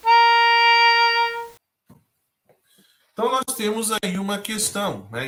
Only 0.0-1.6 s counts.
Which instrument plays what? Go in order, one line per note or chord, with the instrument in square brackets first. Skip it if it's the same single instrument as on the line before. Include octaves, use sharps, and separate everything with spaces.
[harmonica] A#4 A#5